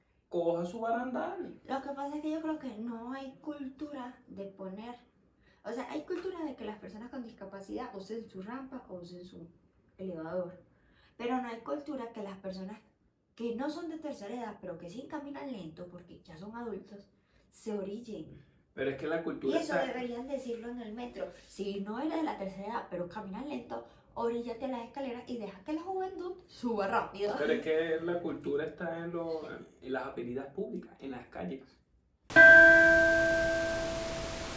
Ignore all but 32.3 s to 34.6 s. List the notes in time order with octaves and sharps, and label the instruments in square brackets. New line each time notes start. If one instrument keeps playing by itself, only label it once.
[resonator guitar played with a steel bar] E4 [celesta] G6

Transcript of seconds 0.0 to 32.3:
coja su barandal. Lo que pasa es que yo creo que no hay cultura de poner, o sea, hay cultura de que las personas con discapacidad usen su rampa o usen su elevador, pero no hay cultura que las personas que no son de tercera edad, pero que sí caminan lento porque ya son adultos, se orillen. Pero es que la Y cultura eso está... deberían decirlo en el metro. Si no eres de la tercera edad, pero caminas lento, oríllate a las escaleras y deja que la juventud suba rápido. Pero es que la cultura está en, lo- en las avenidas públicas, en las calles.